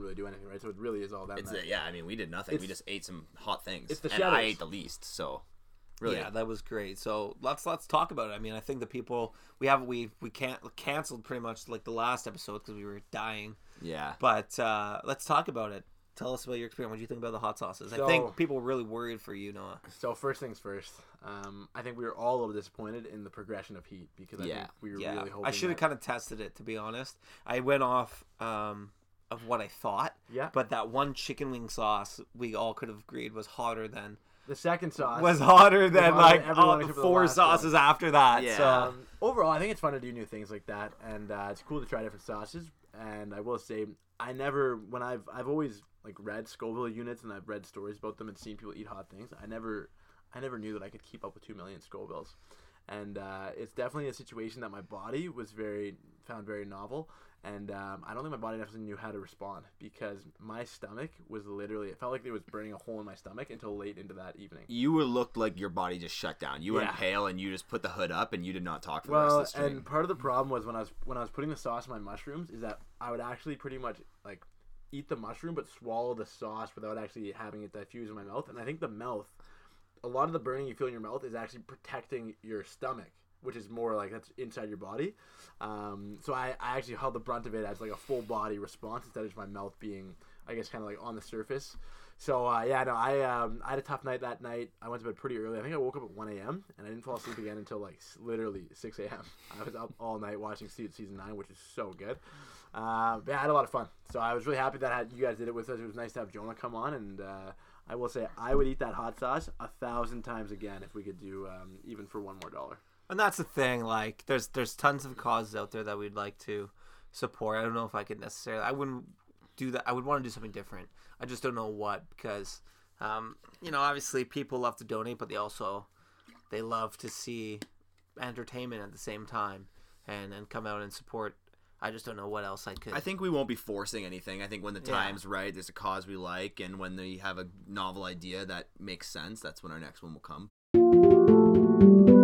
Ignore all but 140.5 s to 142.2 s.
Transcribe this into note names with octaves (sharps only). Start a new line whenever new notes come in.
A#3 F4
F3 F4
G4
A#3 F#4
A#2 A3 A4
F3
F#4
A#3
F3 G3 G4
G#3
B3 B4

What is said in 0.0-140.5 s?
really do anything, right? So it really is all them. It's that- yeah, I mean we did nothing. we just ate some hot things. it's the and I ate the least. So really, Yeah, that was great. So let's let's talk about it. I mean, I think the people we have we we can't canceled pretty much like the last episode because we were dying. yeah. But uh, let's talk about it. Tell us about your experience. What do you think about the hot sauces? I think people were really worried for you, Noah. So first things first, um, I think we were all a little disappointed in the progression of heat because I Yeah. think we were Yeah, really hoping. I should have kind of tested it to be honest. I went off um, of what I thought. Yeah. But that one chicken wing sauce we all could have agreed was hotter than the second sauce was hotter than like all the four sauces one. after that. Yeah. So Um, overall, I think it's fun to do new things like that, and uh, it's cool to try different sauces. And I will say, I never, when I've, I've always like read Scoville units and I've read stories about them and seen people eat hot things. I never, I never knew that I could keep up with two million Scovilles, and uh, it's definitely a situation that my body was very found very novel. And um, I don't think my body necessarily knew how to respond because my stomach was literally, it felt like it was burning a hole in my stomach until late into that evening. You were looked like your body just shut down. You went Yeah. pale and you just put the hood up and you did not talk for the Well, rest of the stream. and part of the problem was when I was when I was putting the sauce in my mushrooms is that I would actually pretty much like eat the mushroom but swallow the sauce without actually having it diffuse in my mouth. And I think the mouth, a lot of the burning you feel in your mouth is actually protecting your stomach which is more like that's inside your body. Um, so I, I actually held the brunt of it as like a full body response instead of just my mouth being, I guess, kind of like on the surface. So uh, yeah, no, I um, I had a tough night that night. I went to bed pretty early. I think I woke up at 1 a.m. and I didn't fall asleep again until like literally 6 a.m. I was up all night watching season nine, which is so good. Uh, but yeah, I had a lot of fun. So I was really happy that had, you guys did it with us. It was nice to have Jonah come on, and uh, I will say I would eat that hot sauce a thousand times again if we could do um, even for one more dollar. And that's the thing. Like, there's there's tons of causes out there that we'd like to support. I don't know if I could necessarily. I wouldn't do that. I would want to do something different. I just don't know what because, um, you know, obviously people love to donate, but they also they love to see entertainment at the same time and and come out and support. I just don't know what else I could. I think we won't be forcing anything. I think when the Yeah. time's right, there's a cause we like, and when they have a novel idea that makes sense, that's when our next one will come.